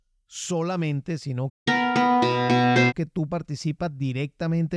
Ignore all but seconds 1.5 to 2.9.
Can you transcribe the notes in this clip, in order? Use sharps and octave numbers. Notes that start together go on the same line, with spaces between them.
B3 A#4
B3
B2
B2
B2 C5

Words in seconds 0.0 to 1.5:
solamente, sino